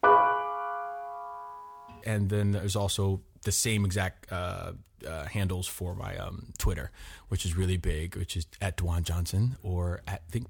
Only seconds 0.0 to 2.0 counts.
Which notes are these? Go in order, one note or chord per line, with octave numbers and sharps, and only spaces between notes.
G#4 F5 B5 C#6 D6 F#6